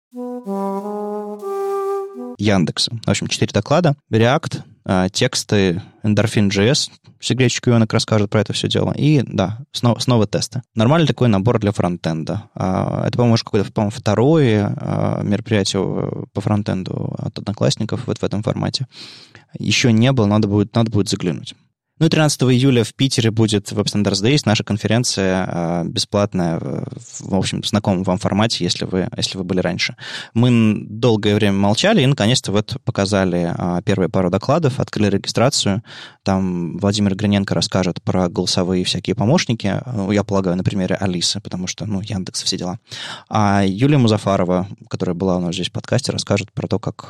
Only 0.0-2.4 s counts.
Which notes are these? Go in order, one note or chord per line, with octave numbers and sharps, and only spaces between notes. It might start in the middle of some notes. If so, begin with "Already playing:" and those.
B3
G3
G#3
G4
B3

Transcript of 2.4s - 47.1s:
Яндекса. В общем, четыре доклада. React, а, тексты, Endorphin.js, Сергей Чекуенок расскажет про это все дело. И, да, снова, снова тесты. Нормальный такой набор для фронтенда. А, это, по-моему, какое-то, по-моему, второе мероприятие по фронтенду от Одноклассников вот в этом формате. Еще не было, надо будет, надо будет заглянуть. Ну и 13 июля в Питере будет Web Standards Days, наша конференция а, бесплатная, в общем, в знакомом вам формате, если вы, если вы были раньше. Мы долгое время молчали и, наконец-то, вот показали а, первые пару докладов, открыли регистрацию. Там Владимир Гриненко расскажет про голосовые всякие помощники. Ну, я полагаю, на примере Алисы, потому что, ну, Яндекс, все дела. А Юлия Музафарова, которая была у нас здесь в подкасте, расскажет про то, как